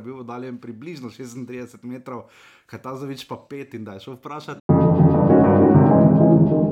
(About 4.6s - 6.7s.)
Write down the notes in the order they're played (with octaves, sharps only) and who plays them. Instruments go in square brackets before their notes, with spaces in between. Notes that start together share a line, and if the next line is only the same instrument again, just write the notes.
[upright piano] F2 C#3
F1
F2 C#3
G2
D#3 G#3 C#4 F#4
G2
D#3 G#3 C#4 F#4
C3
E3 G#3 C#4 E4
C3
E3 G#3 C#4 E4
F1
D#3 G#3